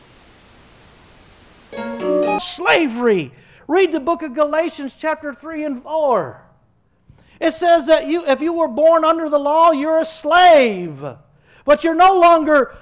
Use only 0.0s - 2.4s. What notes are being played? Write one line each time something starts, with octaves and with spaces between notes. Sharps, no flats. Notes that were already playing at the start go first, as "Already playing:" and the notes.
A#3 C#5
F#3 D4 D#4 D5
F#3 G4 D#5 E5 G#5 D#6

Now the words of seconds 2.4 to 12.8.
slavery. Read the book of Galatians, chapter 3 and 4. It says that you, if you were born under the law, you're a slave. But you're no longer